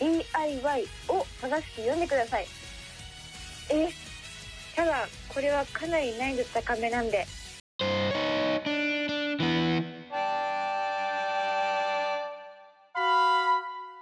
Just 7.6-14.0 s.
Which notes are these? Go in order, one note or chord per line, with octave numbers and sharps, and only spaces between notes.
G2 C5
D#4 C#5
D4
D4
E3 B3
D5 G5 A5
F#4 F5 B5